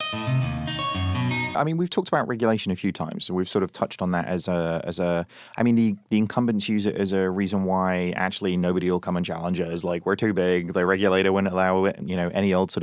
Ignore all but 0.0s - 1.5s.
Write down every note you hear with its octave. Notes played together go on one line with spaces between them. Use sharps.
D#5
A2
C3
D#2
D#4
C#5
F#2
B2
D#4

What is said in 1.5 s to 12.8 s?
I mean we've talked about regulation a few times, so we've sort of touched on that as a as a. I mean the the incumbents use it as a reason why actually nobody will come and challenge us. Like we're too big. The regulator wouldn't allow it. You know any old sort